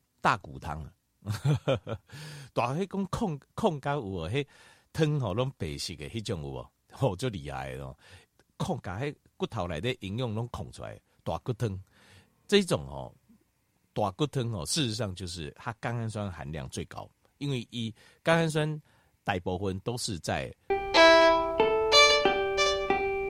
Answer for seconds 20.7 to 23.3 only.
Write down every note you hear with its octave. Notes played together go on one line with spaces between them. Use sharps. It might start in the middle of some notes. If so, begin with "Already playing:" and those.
Already playing: G4
E4
A4
D5
G4
D5
G4